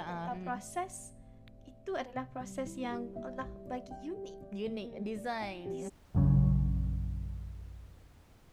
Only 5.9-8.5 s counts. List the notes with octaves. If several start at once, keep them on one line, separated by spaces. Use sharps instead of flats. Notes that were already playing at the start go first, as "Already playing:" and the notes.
A#1 F#2 C#3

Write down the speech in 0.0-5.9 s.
tentang mm. proses itu adalah proses yang Allah bagi unik unique design, Design.